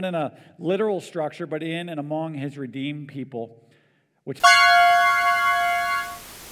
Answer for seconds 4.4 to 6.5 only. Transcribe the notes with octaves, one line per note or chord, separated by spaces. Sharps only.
F5 C#6 F6 F#6 G#6 C7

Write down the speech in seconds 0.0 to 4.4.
in a literal structure, but in and among His redeemed people, which